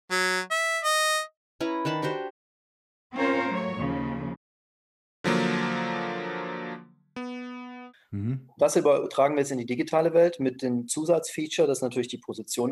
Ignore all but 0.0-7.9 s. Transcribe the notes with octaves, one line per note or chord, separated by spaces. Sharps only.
F#3
E5
D#5
C#4 E4 B4 A#5
D#3 D4 A5 B5
D4 F#4 G4 C5
C4 C#4 F4 A#4 C5 C#5
F#3 A3 C#5
D#2 C#3 F3
D3 F3 F#3 A#3
B3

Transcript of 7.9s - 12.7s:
Mhm. Das übertragen wir jetzt in die digitale Welt mit dem Zusatzfeature, dass natürlich die Position